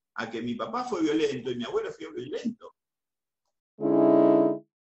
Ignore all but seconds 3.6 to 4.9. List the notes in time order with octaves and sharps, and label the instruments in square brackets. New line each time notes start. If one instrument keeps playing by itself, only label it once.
[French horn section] D3 G#3 C#4 D#4 E4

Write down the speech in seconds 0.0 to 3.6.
a que mi papá fue violento y mi abuelo fue violento.